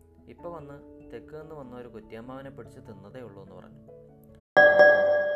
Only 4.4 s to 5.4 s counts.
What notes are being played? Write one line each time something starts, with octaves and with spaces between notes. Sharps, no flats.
D5
D5